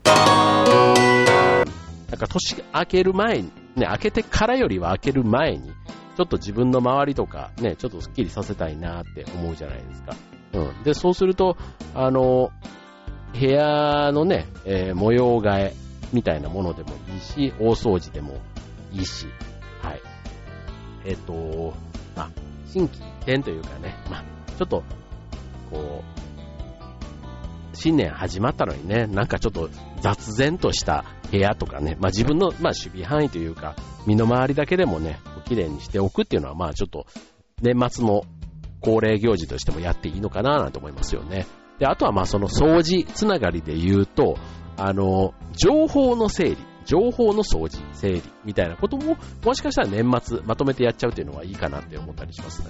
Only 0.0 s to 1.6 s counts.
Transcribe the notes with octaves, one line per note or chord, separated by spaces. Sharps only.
G#2 D#3 G#3 B3 D#5
D#5
C#5
B2 B3
B4
F#2 C#3 B3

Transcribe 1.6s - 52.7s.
なんか年明ける前に、ね、明けてからよりは明ける前に、ちょっと自分の周りとかね、ちょっとスッキリさせたいなって思うじゃないですか。うん。で、そうすると、あの、部屋のね、えー、模様替えみたいなものでもいいし、大掃除でもいいし、えっ、ー、と、まあ、新規一転というかね、まあ、ちょっと、こう、新年始まったのにね、なんかちょっと雑然とした部屋とかね、まあ自分の、まあ守備範囲というか、身の回りだけでもね、綺麗にしておくっていうのは、まあちょっと、年末の恒例行事としてもやっていいのかななんて思いますよね。で、あとはまあその掃除つながりで言うと、あの、情報の整理、情報の掃除、整理みたいなことも、もしかしたら年末まとめてやっちゃうっていうのはいいかなって思ったりします。